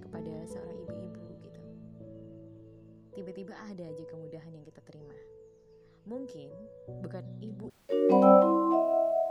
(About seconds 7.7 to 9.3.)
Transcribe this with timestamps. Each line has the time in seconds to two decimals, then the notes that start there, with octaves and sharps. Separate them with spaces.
7.89 D4 F#4 A#4 C#5
8.09 G3 C4 C5 D5 F#5 B5
8.22 C5 D5 G5 B5 E6
8.42 E4 C6
8.71 D#5 E5 F#5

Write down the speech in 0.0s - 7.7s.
kepada seorang ibu-ibu gitu tiba-tiba ada aja kemudahan yang kita terima. Mungkin bukan ibu